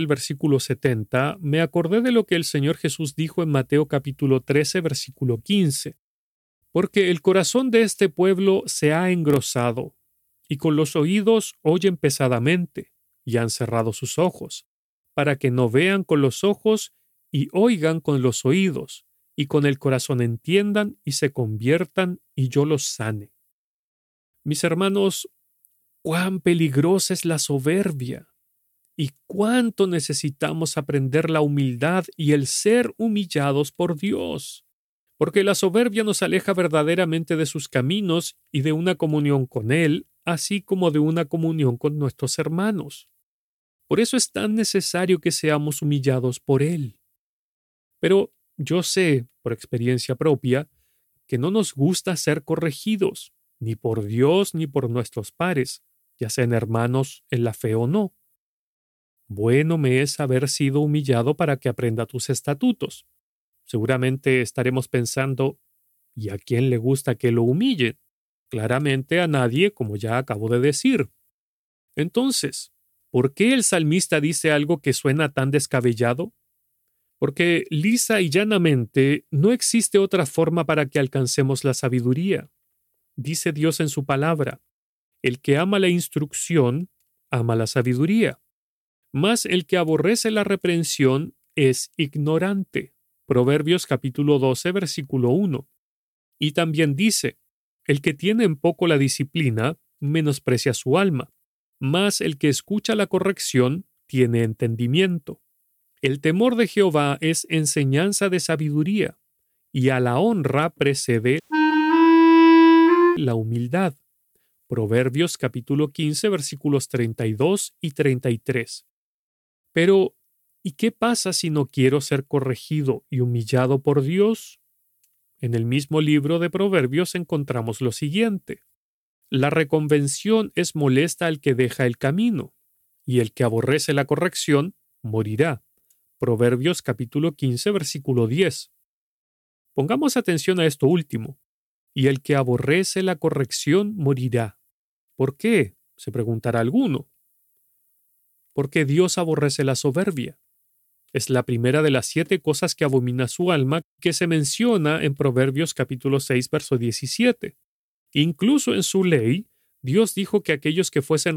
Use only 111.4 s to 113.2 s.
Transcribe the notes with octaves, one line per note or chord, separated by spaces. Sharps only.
D#4
D#4
E4
F4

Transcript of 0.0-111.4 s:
el versículo 70, me acordé de lo que el Señor Jesús dijo en Mateo capítulo 13, versículo 15 porque el corazón de este pueblo se ha engrosado, y con los oídos oyen pesadamente, y han cerrado sus ojos, para que no vean con los ojos y oigan con los oídos, y con el corazón entiendan y se conviertan, y yo los sane. Mis hermanos, cuán peligrosa es la soberbia, y cuánto necesitamos aprender la humildad y el ser humillados por Dios porque la soberbia nos aleja verdaderamente de sus caminos y de una comunión con Él, así como de una comunión con nuestros hermanos. Por eso es tan necesario que seamos humillados por Él. Pero yo sé, por experiencia propia, que no nos gusta ser corregidos, ni por Dios ni por nuestros pares, ya sean hermanos en la fe o no. Bueno me es haber sido humillado para que aprenda tus estatutos. Seguramente estaremos pensando, ¿y a quién le gusta que lo humille? Claramente a nadie, como ya acabo de decir. Entonces, ¿por qué el salmista dice algo que suena tan descabellado? Porque lisa y llanamente no existe otra forma para que alcancemos la sabiduría. Dice Dios en su palabra, el que ama la instrucción, ama la sabiduría. Mas el que aborrece la reprensión es ignorante. Proverbios capítulo 12, versículo 1. Y también dice, el que tiene en poco la disciplina, menosprecia su alma, mas el que escucha la corrección tiene entendimiento. El temor de Jehová es enseñanza de sabiduría, y a la honra precede